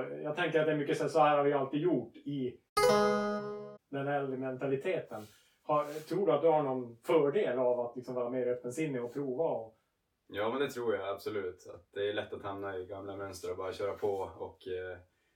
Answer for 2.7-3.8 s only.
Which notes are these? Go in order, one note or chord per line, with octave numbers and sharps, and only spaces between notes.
G#4
B4
G#3